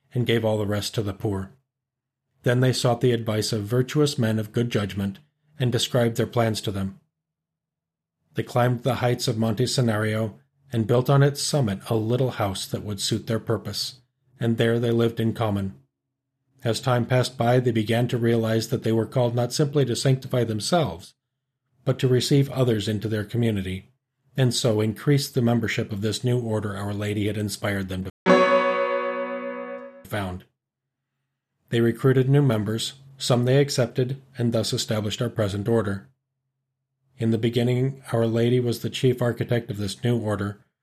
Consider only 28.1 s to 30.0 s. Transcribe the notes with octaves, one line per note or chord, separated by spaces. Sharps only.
F#3 B3 C#5